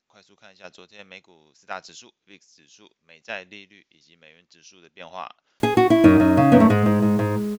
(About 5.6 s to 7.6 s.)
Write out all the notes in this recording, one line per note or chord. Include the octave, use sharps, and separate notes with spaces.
G#4
F#4
E4
F#2 D#4
F#2
C#3
F#2 B3
A3
G#2 G#3
G#2
G#2
G#2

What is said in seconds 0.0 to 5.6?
快速看一下昨天美股四大指数、VIX 指数、美债利率以及美元指数的变化。